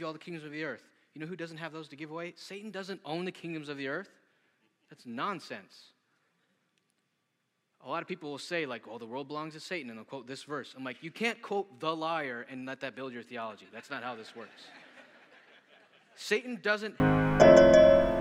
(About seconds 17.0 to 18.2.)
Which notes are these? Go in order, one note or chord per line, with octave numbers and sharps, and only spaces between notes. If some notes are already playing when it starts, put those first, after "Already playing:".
Already playing: G#2 D#3 G#3 C4
F3 A3 C4 E4 C#5 D#5
C#5 D#5
C#5 D#5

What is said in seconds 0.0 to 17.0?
all the kingdoms of the earth. You know who doesn't have those to give away? Satan doesn't own the kingdoms of the earth. That's nonsense a lot of people will say, like, well, the world belongs to Satan, and they'll quote this verse. I'm like, you can't quote the liar and let that build your theology. That's not how this works. Satan doesn't